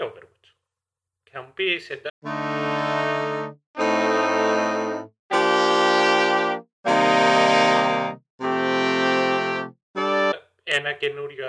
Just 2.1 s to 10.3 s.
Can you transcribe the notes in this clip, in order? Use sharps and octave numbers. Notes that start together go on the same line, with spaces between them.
D3 A3 D#4
A2 A3 C4 D#4
F3 A#3 D4 G4
C3 D#3 G3 A#3 D#4
C3 F3 A3 C4 G4
G3 D4 A4 D5